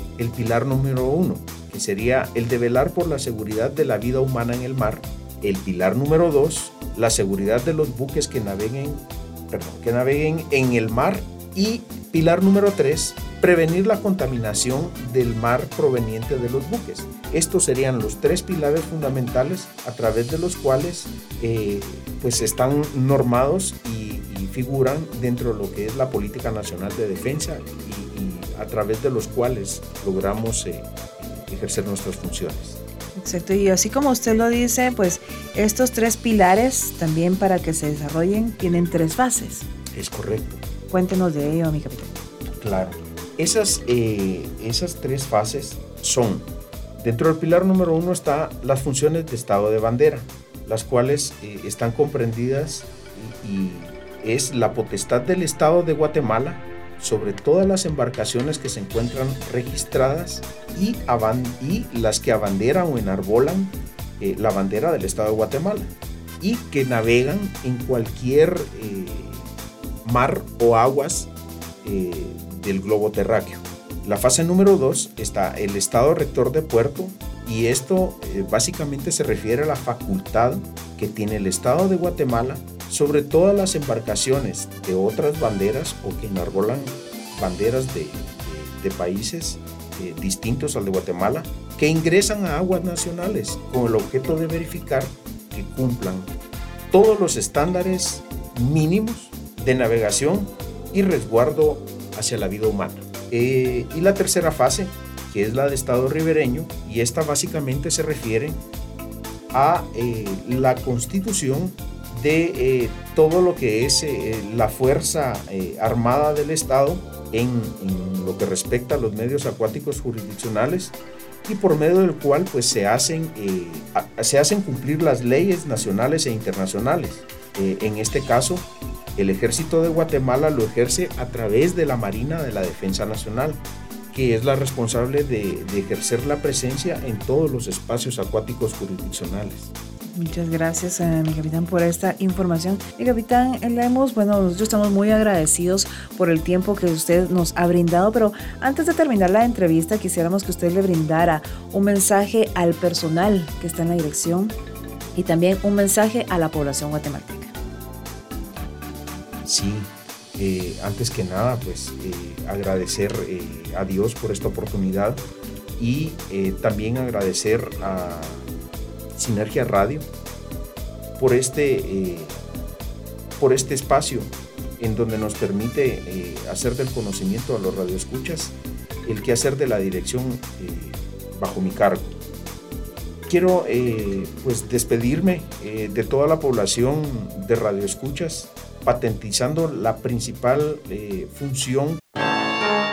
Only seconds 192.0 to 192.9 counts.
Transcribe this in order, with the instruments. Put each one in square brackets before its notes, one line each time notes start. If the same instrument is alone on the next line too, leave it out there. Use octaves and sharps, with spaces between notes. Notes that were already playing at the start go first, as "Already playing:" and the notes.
[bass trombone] A1 [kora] D3 C5 [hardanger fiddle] C#5 A5
[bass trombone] G#3 [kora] A#4